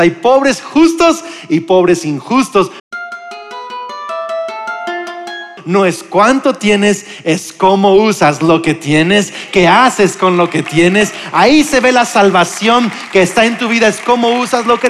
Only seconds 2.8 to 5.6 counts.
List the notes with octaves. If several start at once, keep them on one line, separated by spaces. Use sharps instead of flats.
F5
F5
G#4
B4
B4
D5
E5
E5
A4
F5
F4
F4
G#5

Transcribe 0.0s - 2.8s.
Hay pobres justos y pobres injustos.